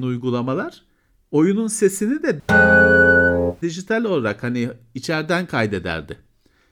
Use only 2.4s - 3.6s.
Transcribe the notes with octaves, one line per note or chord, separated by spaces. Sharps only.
F2 G#3 F#6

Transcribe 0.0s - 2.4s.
uygulamalar oyunun sesini de